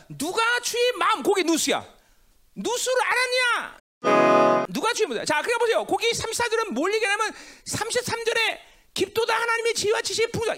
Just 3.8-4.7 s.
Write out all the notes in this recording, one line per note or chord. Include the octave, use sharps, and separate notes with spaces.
C#3 E3 F#3 G#3 B3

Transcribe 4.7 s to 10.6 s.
누가 주의 마음. 자, 그래 보세요. 거기 34절은 뭘 얘기하냐면 33절에 깊도다 하나님의 지혜와 지식의 풍성.